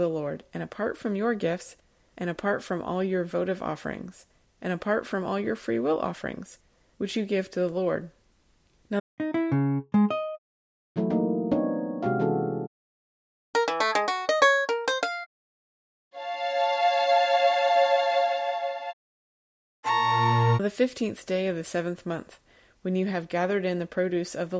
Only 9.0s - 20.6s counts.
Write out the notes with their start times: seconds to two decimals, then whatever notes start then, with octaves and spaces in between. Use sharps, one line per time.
9.20 D#4
9.34 E4
9.52 C#3
9.94 G#3
10.11 D#5
10.96 E3 F#3 A3 E4
11.10 A3 A#3 D#4
11.51 B3 C4 D4 D#4 C#5
12.03 C3 G#3 F#4 G4 F5
12.20 E3 G#3 C#4 F#4 A4
13.55 A#4
13.68 E3
13.80 A3
13.95 G#3
14.08 F#4
14.29 D#5
14.42 C#5
14.69 A#4
14.88 C5
15.03 F5
16.16 C#5 F5 A5
19.85 A#2 A#3 A5 A#5 C#6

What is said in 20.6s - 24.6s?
the fifteenth day of the seventh month, when you have gathered in the produce of the